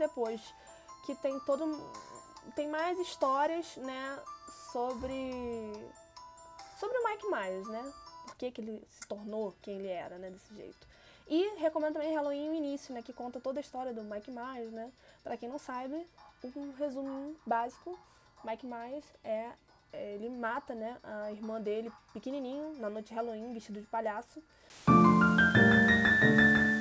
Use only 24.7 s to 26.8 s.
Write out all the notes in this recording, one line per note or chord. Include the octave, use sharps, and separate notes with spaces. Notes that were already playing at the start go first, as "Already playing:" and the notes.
D3 F3 A3 D6
C6
F6
G6
A2 G3 A#3 A6
A6
A#6
A6
D3 A3 A#6
A6
A6